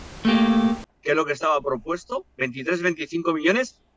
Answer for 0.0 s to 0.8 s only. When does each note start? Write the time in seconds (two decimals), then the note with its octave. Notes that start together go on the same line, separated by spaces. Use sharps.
0.25 A3 A#3 G4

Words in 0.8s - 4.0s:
que es lo que estaba propuesto, 23, 25 millones,